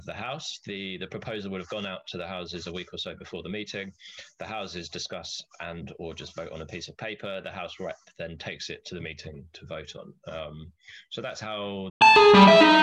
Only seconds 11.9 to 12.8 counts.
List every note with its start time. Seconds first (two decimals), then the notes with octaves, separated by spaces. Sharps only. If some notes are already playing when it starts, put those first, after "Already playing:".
12.02 A5
12.16 G#4
12.34 G3
12.48 E5
12.61 D#4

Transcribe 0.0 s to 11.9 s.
the house. the The proposal would have gone out to the houses a week or so before the meeting. The houses discuss and or just vote on a piece of paper. The house rep then takes it to the meeting to vote on. Um, so that's how